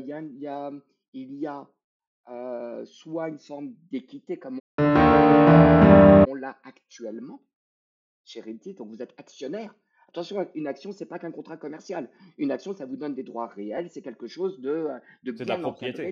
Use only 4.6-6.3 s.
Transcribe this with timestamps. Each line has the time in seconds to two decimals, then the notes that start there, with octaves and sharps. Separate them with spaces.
4.78 D3
4.95 D#2 D#3
5.13 D3
5.30 D3
5.47 E2 E3
5.81 G2 G3